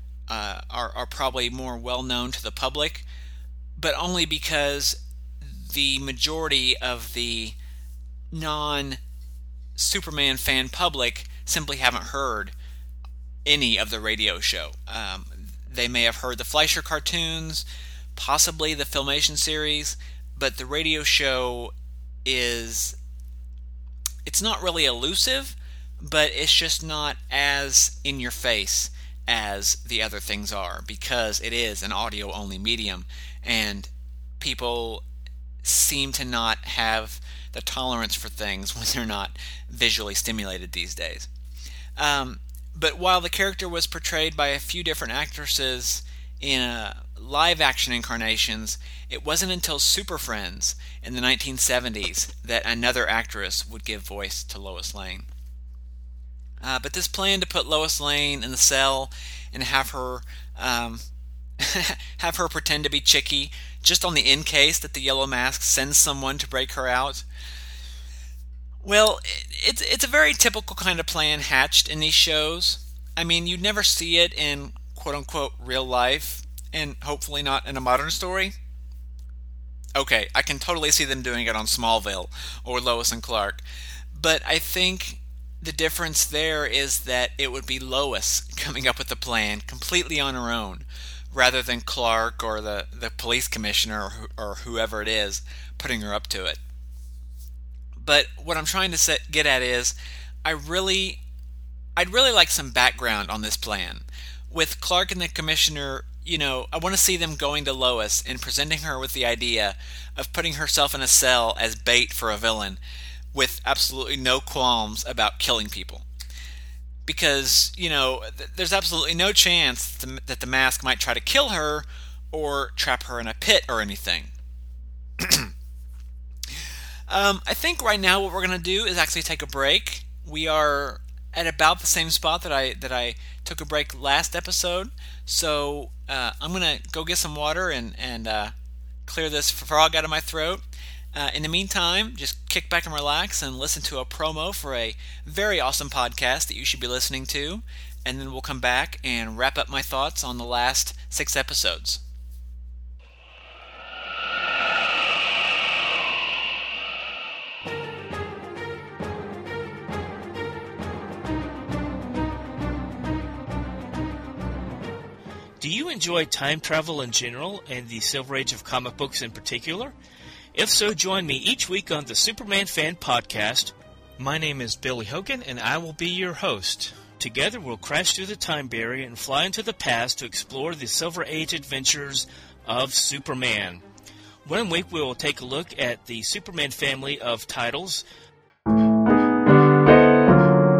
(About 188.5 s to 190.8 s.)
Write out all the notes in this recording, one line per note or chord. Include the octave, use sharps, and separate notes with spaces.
A2 E3 A3
B3 D#4 G#4
D3 G3 B3 D4
B3 E4 A4 C5 D#5
D3 F#3 A#3 C#4 F4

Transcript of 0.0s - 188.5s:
uh, are, are probably more well known to the public, but only because the majority of the non Superman fan public simply haven't heard any of the radio show. Um, they may have heard the Fleischer cartoons, possibly the Filmation series, but the radio show is it's not really elusive, but it's just not as in your face as the other things are because it is an audio only medium and people seem to not have the tolerance for things when they're not visually stimulated these days. Um, but while the character was portrayed by a few different actresses in uh, live action incarnations, it wasn't until Super Friends in the 1970s that another actress would give voice to Lois Lane. Uh, but this plan to put Lois Lane in the cell and have her um, have her pretend to be Chicky just on the in case that the Yellow Mask sends someone to break her out. Well, it's it's a very typical kind of plan hatched in these shows. I mean, you'd never see it in quote unquote real life, and hopefully not in a modern story. Okay, I can totally see them doing it on Smallville or Lois and Clark, but I think the difference there is that it would be Lois coming up with the plan completely on her own, rather than Clark or the, the police commissioner or, or whoever it is putting her up to it. But what I'm trying to set, get at is, I really, I'd really like some background on this plan. With Clark and the commissioner, you know, I want to see them going to Lois and presenting her with the idea of putting herself in a cell as bait for a villain with absolutely no qualms about killing people. Because, you know, th- there's absolutely no chance th- that the mask might try to kill her or trap her in a pit or anything. um, I think right now what we're going to do is actually take a break. We are at about the same spot that I that I took a break last episode. So uh, I'm gonna go get some water and and uh, clear this frog out of my throat. Uh, in the meantime, just kick back and relax and listen to a promo for a very awesome podcast that you should be listening to. And then we'll come back and wrap up my thoughts on the last six episodes. Do you enjoy time travel in general and the Silver Age of comic books in particular? If so, join me each week on the Superman Fan Podcast. My name is Billy Hogan, and I will be your host. Together, we'll crash through the time barrier and fly into the past to explore the Silver Age adventures of Superman. One week, we will take a look at the Superman family of titles